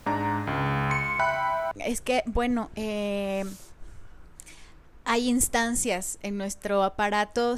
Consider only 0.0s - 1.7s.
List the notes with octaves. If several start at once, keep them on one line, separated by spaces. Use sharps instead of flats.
G#2 D4 A#5
C#2
C6 C#7
E5 G5 B5 F#6